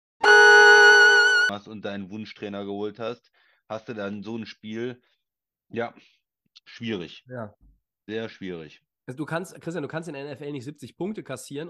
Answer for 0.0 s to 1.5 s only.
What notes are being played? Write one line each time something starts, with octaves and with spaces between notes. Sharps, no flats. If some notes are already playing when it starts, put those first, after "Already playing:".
G#4 A#4 F#6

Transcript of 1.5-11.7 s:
hast und deinen Wunschtrainer geholt hast, hast du dann so ein Spiel, ja, schwierig. Ja. Sehr schwierig. Also du kannst, Christian, du kannst in der NFL nicht 70 Punkte kassieren